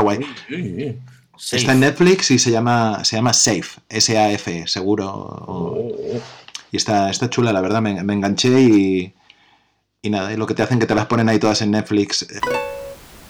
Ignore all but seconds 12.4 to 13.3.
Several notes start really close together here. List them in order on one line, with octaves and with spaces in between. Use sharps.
B5 B4 C#5 A5